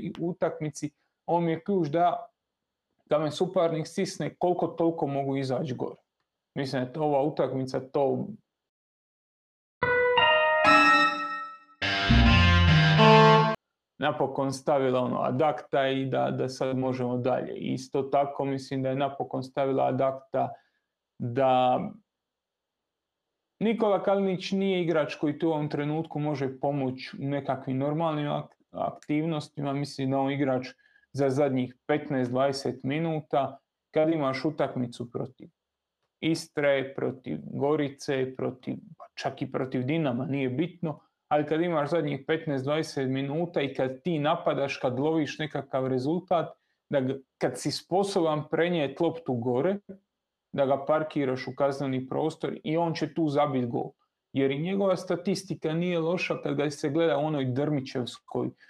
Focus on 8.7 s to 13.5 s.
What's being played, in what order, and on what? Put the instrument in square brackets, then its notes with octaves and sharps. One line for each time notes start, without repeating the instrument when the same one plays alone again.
[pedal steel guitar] B4
D#5 F5 A#5
[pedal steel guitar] D4 G#5 [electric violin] E6 A#6
[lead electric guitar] G2
[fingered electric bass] B1 A#2 A#3
[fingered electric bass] F2 [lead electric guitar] F3
[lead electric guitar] G2 [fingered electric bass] D#3
[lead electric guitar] F3 [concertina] A3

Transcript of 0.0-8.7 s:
utakmici, on mi je ključ da, da me suparnik stisne koliko toliko mogu izaći gore. Mislim da ova utakmica to